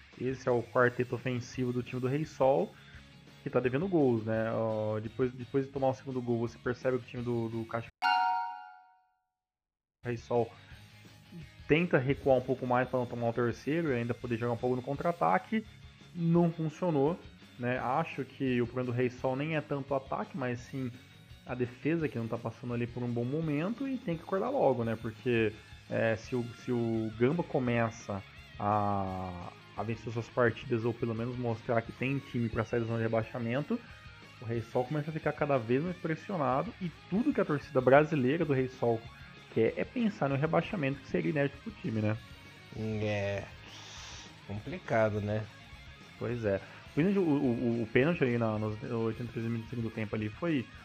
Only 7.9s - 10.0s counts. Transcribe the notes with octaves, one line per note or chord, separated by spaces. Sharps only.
F#5 G#5 A#5 F6 F#6